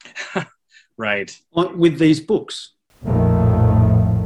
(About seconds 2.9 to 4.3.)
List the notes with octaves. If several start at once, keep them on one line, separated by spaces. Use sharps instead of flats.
A#1 F2 A2 D#3 F3 A3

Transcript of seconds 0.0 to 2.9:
Right. on, with these books.